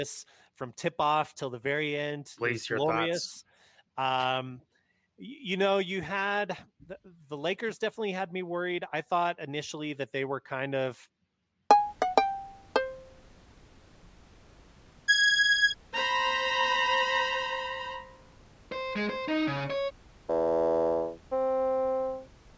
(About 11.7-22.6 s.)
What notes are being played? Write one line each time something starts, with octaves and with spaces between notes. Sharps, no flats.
G#5
F#5
G5
C5
G#6
C5 A#5 B5
C5
G#3
C5
D#4
C#3
C#5
E2
C4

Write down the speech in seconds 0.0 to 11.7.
this from tip off till the very end. Please, your glorious. thoughts. Um, you know, you had the, the Lakers definitely had me worried. I thought initially that they were kind of